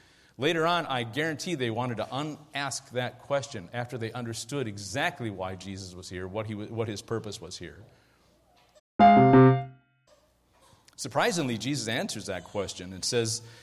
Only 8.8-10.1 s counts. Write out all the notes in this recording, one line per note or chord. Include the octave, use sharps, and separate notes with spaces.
G#3 F5
C3
C3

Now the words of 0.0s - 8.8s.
Later on, I guarantee they wanted to unask that question after they understood exactly why Jesus was here, what, he, what his purpose was here.